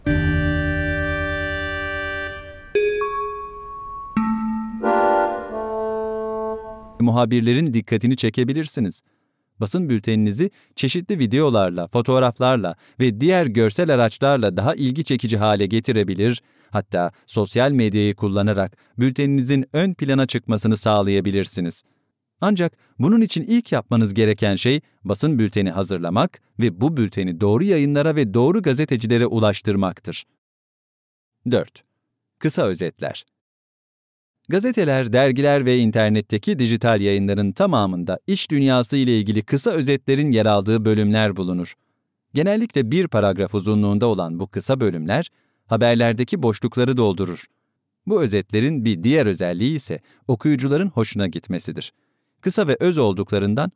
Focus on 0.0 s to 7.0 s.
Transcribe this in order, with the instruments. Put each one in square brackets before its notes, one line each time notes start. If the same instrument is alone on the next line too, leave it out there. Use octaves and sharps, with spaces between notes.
[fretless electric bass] F1 D#2 [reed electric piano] D4 [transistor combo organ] G4 [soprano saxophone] D5
[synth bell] G#4
C#6
A3
[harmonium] A#3 D4 F4 G4 A#4 B4
A3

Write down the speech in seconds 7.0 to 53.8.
muhabirlerin dikkatini çekebilirsiniz. Basın bülteninizi çeşitli videolarla, fotoğraflarla ve diğer görsel araçlarla daha ilgi çekici hale getirebilir, hatta sosyal medyayı kullanarak bülteninizin ön plana çıkmasını sağlayabilirsiniz. Ancak bunun için ilk yapmanız gereken şey basın bülteni hazırlamak ve bu bülteni doğru yayınlara ve doğru gazetecilere ulaştırmaktır. 4. Kısa özetler. Gazeteler, dergiler ve internetteki dijital yayınların tamamında iş dünyası ile ilgili kısa özetlerin yer aldığı bölümler bulunur. Genellikle bir paragraf uzunluğunda olan bu kısa bölümler, haberlerdeki boşlukları doldurur. Bu özetlerin bir diğer özelliği ise okuyucuların hoşuna gitmesidir. Kısa ve öz olduklarından